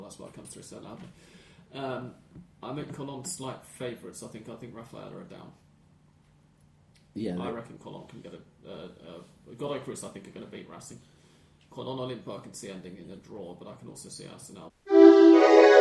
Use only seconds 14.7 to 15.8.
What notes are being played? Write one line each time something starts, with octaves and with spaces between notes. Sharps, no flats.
E4 G4
G#4 B4 C#5 D#5 F#5